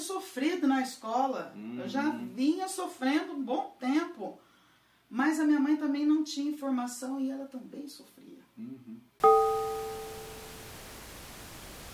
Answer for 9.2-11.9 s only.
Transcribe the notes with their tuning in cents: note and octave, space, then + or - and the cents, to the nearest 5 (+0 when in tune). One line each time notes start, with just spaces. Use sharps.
A4 +0 G5 +5 D#6 +0